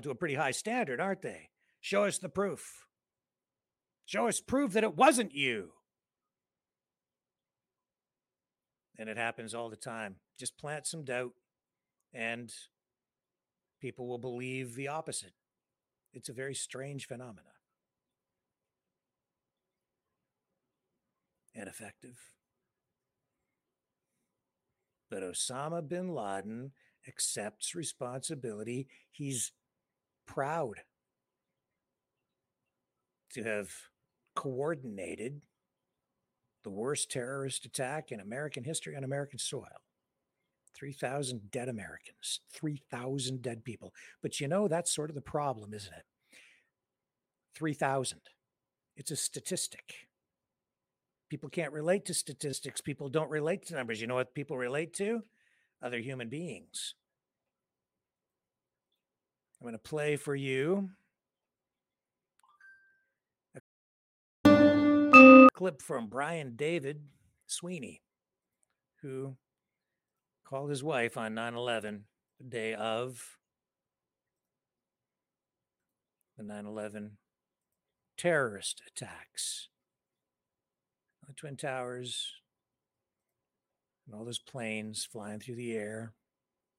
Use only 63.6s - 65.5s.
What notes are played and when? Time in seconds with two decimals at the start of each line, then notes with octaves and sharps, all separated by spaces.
64.45 D4
65.13 C4 D#6 E7